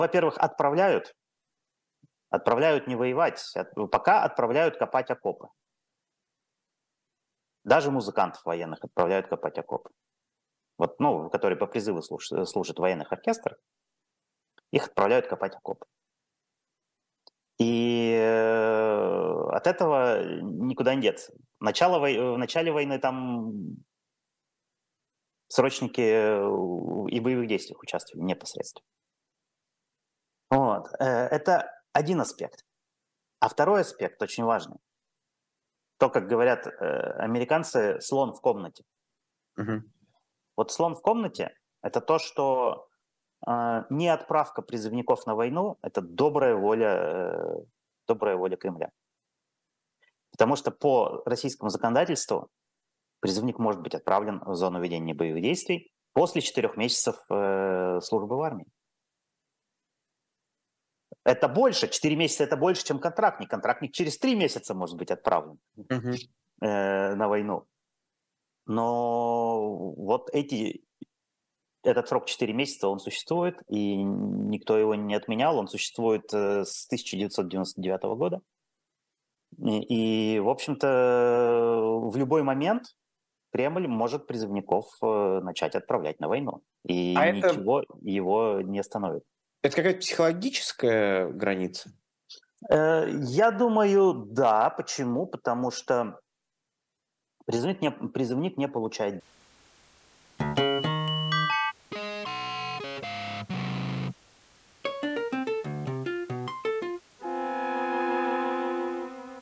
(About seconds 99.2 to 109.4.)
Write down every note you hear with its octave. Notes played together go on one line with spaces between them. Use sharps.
D2
C#3 F#7
D#3
F#7
D6 G6 B6
A5 G6 C#7
G#4 D#5
F#5 C6
G#4 C#5
G#2 F5
C3 F#3
C#5
D4
A#4
C4
A4
D2
C3
F4
B2
C6
A4
F4
B3 C4 F4 G#5